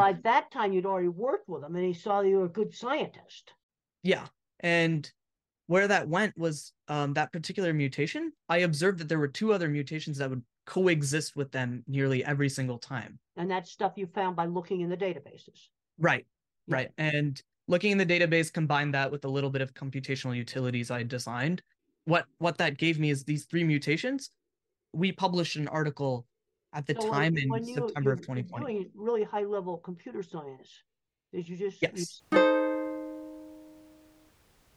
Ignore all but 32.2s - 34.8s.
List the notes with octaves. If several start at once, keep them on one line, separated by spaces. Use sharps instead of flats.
D#4 A4 C5